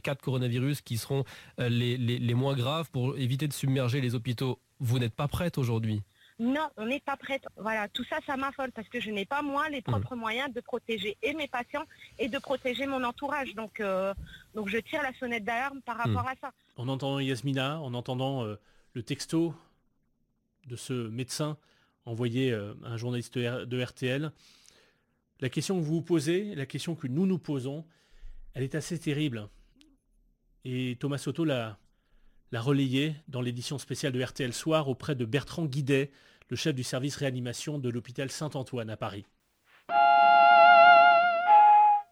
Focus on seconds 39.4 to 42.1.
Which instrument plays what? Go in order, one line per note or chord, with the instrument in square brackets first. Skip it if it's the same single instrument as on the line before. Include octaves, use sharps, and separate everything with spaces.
[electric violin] F5 [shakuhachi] G#5
[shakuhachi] G#5